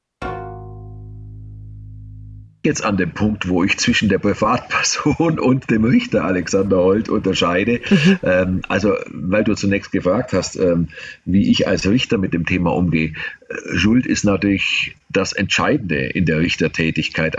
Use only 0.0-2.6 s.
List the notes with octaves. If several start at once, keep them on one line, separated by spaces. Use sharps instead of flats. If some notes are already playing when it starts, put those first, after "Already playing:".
G#1 A#3 F4 F#4